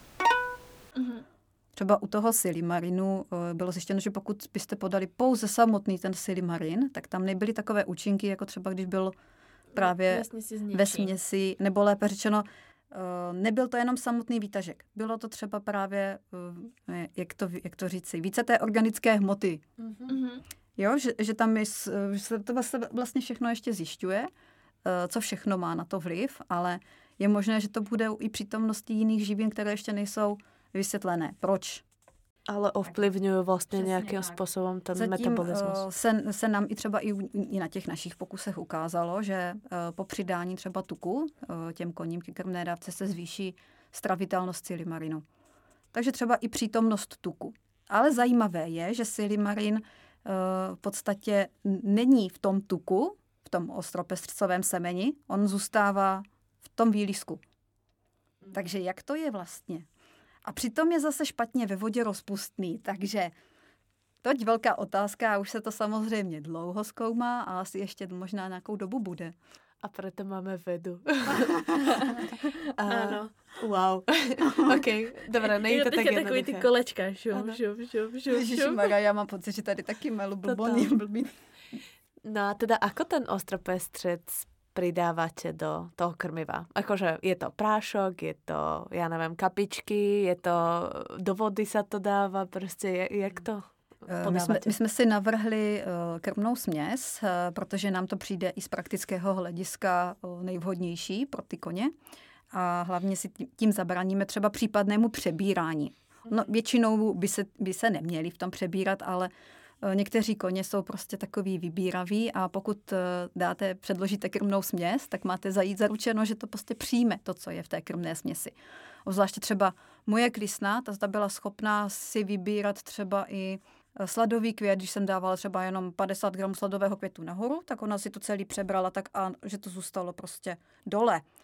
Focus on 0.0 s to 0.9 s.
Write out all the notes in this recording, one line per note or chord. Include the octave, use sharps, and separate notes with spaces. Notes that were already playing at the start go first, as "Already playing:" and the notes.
F#4
A#5
B4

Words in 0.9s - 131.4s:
Mm-hmm. Třeba u toho silimarinu eh, bylo zjištěno, že pokud byste podali pouze samotný ten silimarin, tak tam nebyly takové účinky, jako třeba když byl právě ve směsi, nebo lépe řečeno, eh, nebyl to jenom samotný výtažek. Bylo to třeba právě, eh, jak to, jak to říci, více té organické hmoty. Mm-hmm. Jo, že, že tam je, že se to vlastně všechno ještě zjišťuje, co všechno má na to vliv, ale je možné, že to bude i přítomnosti jiných živin, které ještě nejsou vysvětlené, proč. Ale ovplyvňují vlastně Přesně nějakým tak. způsobem ten Zatím, metabolismus. Uh, se, se nám i třeba i, i na těch našich pokusech ukázalo, že uh, po přidání třeba tuku uh, těm koním ke krmné dávce se zvýší stravitelnost silimarinu. Takže třeba i přítomnost tuku. Ale zajímavé je, že silimarin v podstatě není v tom tuku, v tom ostropestřcovém semeni, on zůstává v tom výlisku. Takže jak to je vlastně? A přitom je zase špatně ve vodě rozpustný, takže toť velká otázka a už se to samozřejmě dlouho zkoumá a asi ještě možná nějakou dobu bude. A proto máme vedu. a, ano. Wow. ok, dobré, není to tak jednoduché. takový ty kolečka, šup, šup, šup, šup, šup. já mám pocit, že tady taky melu blboní, blbý. No a teda ako ten ostropestřec pridávate do toho krmiva? Akože je to prášok, je to, ja neviem, kapičky, je to, do vody sa to dává, prostě jak to eh, my jsme, my jsme si navrhli eh, krmnou směs, eh, protože nám to přijde i z praktického hlediska nejvhodnější pro ty koně a hlavně si tím zabráníme třeba případnému přebírání. No, většinou by se, by se neměli v tom přebírat, ale Eh, někteří koně jsou prostě takový vybíraví a pokud eh, dáte, předložíte krmnou směs, tak máte zajít zaručeno, že to prostě přijme to, co je v té krmné směsi. Obzvláště třeba moje krysna, ta zda byla schopná si vybírat třeba i eh, sladový květ, když jsem dávala třeba jenom 50 gramů sladového květu nahoru, tak ona si to celý přebrala tak, a, že to zůstalo prostě dole.